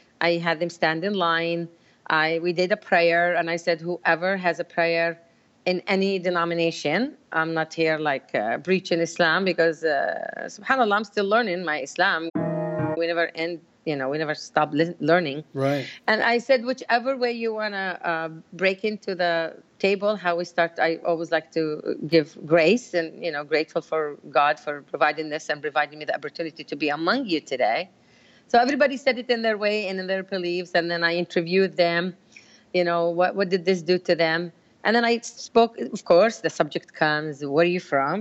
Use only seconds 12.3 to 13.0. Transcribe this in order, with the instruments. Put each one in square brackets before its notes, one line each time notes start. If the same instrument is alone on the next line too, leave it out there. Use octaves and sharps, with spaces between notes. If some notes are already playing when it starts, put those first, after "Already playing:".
[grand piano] E3 [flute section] F4 A#4 D#5 G#5
[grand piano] D#3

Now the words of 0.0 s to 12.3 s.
I had them stand in line. I, we did a prayer and I said, whoever has a prayer in any denomination. I'm not here like uh, preaching Islam because, uh, subhanAllah, I'm still learning my Islam.